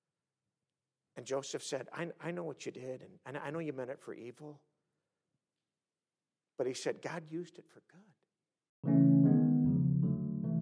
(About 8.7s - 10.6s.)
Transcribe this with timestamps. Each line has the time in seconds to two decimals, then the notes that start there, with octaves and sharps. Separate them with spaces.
8.84 C#3 E3 A3 C#4
9.24 D#3 G#3 B3
9.64 E2 C#3 F3
10.03 D3 F#3 A3
10.43 C3 E3 A3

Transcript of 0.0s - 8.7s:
And Joseph said, I, I know what you did, and, and I know you meant it for evil. But he said, God used it for good.